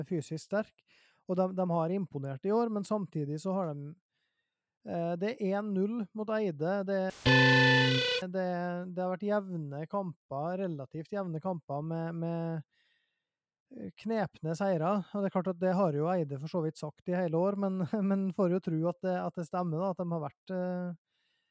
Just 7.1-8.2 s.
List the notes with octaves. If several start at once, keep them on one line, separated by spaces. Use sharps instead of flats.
C3 B4 C5 A5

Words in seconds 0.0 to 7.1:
er fysisk sterke, og de, de har imponert i år, men samtidig så har de Eh, det er 1-0 mot Eide. Det,